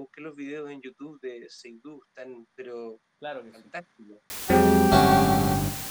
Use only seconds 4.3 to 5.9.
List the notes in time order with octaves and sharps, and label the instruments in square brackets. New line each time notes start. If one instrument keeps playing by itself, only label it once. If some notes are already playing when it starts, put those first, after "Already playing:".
[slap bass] F2 [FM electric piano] F#3 G#3 C4 [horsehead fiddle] G4
[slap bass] G1 A2 [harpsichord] A3 C#4 F#4